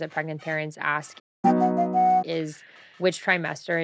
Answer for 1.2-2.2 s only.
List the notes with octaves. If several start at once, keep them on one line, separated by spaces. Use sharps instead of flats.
F#3 B3 D#4 G5
F#5
F5
F#5